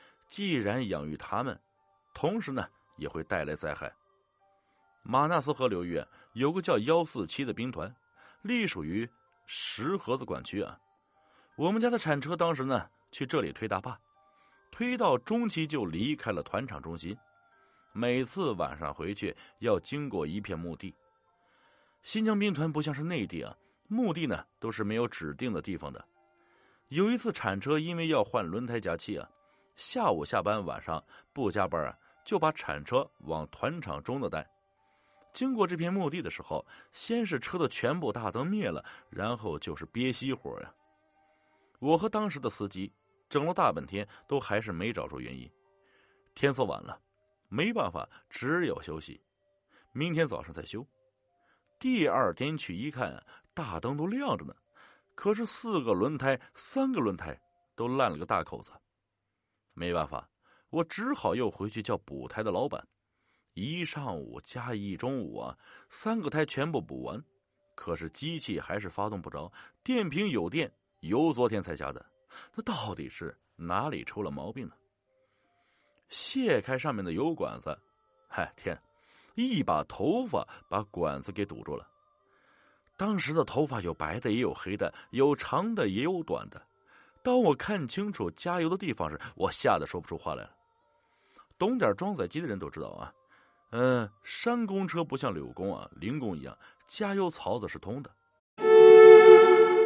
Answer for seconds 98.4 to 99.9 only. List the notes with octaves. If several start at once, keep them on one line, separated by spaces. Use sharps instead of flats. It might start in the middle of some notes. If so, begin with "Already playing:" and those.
F#4 A4